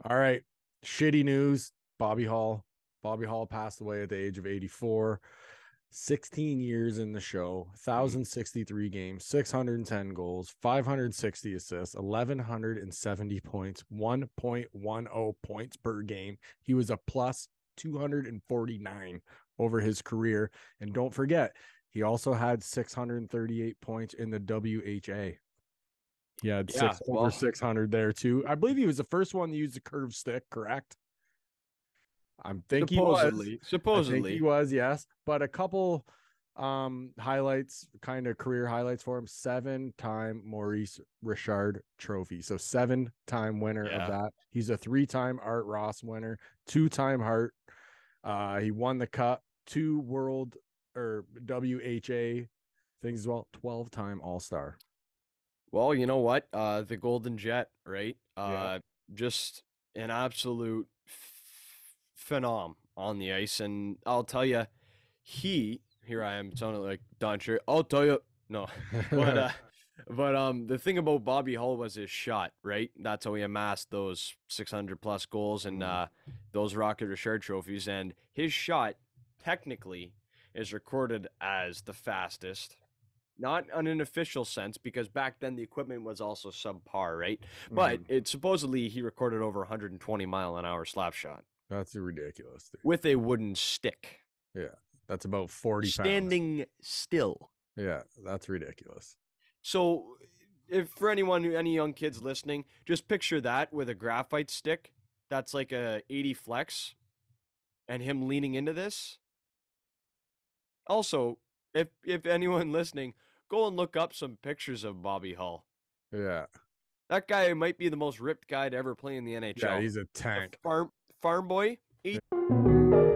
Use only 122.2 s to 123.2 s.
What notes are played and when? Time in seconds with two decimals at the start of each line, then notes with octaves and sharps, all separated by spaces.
122.32 F4
122.49 A#2 B3
122.66 C#2 D#3 F#4
122.92 G#4 A#4 D5